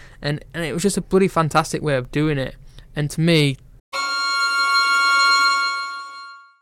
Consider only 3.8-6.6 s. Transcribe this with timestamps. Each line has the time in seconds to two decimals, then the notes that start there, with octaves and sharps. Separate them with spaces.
3.93 C#6 F6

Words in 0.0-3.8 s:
And and it was just a bloody fantastic way of doing it. And to me,